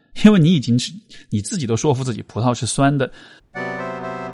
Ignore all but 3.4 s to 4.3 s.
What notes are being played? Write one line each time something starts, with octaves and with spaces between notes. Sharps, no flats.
C3 F#3 B3 D5 F#5
C5 E5
C5 E5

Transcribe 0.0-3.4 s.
因为你已经是你自己都说服自己葡萄是酸的，